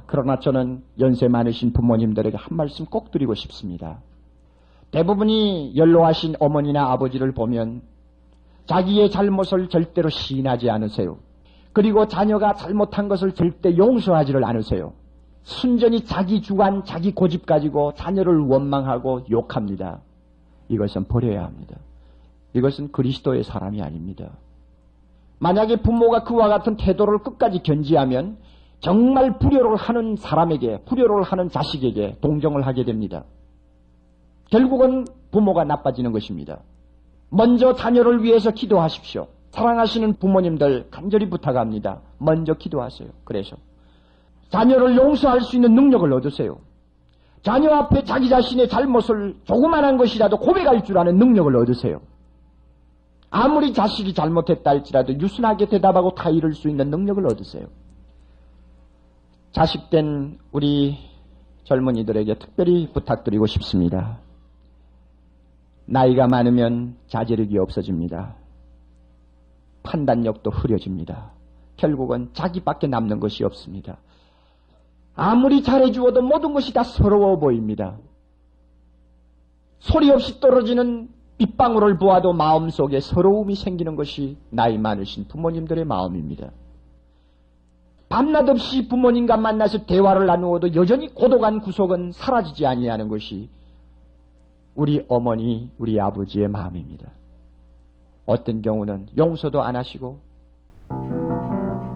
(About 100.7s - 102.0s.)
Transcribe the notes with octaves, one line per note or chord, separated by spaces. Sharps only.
C2
C3 E3 B3
B1
B2 G3
B1